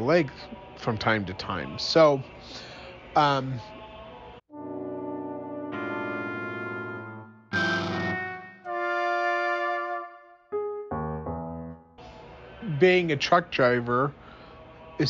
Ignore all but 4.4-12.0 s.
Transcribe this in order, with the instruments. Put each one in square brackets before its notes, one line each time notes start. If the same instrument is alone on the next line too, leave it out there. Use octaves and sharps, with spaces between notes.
[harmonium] F#2 B2 [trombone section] D4
[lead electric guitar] A2 G#3 [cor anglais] F4
[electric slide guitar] G2 F3 E4 [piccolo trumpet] G6
[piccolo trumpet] F#4
[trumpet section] F4 D5 F5
[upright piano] G#4
D#2
E2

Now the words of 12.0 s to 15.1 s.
being a truck driver is